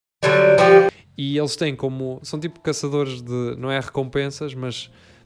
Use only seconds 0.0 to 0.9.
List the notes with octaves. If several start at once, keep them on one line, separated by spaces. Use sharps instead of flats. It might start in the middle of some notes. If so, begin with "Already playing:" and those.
D3 F#3 G3
F3 G3 G4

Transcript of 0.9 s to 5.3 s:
E eles têm como. São tipo caçadores de. Não é recompensas, mas